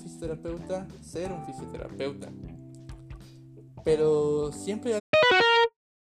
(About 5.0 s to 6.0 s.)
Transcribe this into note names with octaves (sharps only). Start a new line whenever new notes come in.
D#5
B4
F#4
A#4